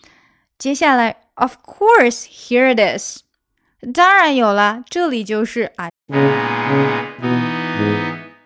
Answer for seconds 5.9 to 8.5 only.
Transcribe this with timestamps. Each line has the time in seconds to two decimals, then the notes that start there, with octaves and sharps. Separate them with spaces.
6.10 A#2 C#3 G#3 B3 D#4
6.66 C#3
7.20 B2 E3 B3 D#4
7.76 G#2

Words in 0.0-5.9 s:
接下来，Of course, here it is。当然有了，这里就是啊。